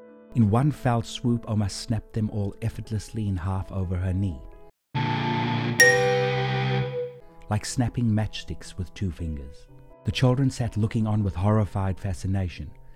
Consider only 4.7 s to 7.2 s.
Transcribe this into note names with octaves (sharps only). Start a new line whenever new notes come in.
A#2 D3 A5
C2 G4 B4 A#6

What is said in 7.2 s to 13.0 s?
like snapping matchsticks with two fingers. The children sat looking on with horrified fascination,